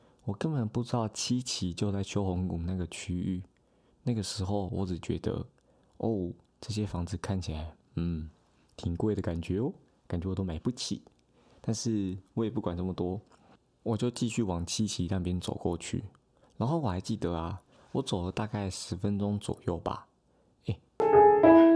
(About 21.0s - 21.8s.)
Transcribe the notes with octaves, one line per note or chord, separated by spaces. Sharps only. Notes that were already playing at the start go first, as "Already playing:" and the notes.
Already playing: G#4 A4
G#4
E4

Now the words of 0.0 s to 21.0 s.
我根本不知道七期就在秋红谷那个区域。那个时候我只觉得，哦，这些房子看起来，嗯，挺贵的感觉哦，感觉我都买不起。但是我也不管这么多，我就继续往七期那边走过去。然后我还记得啊，我走了大概十分钟左右吧，哎，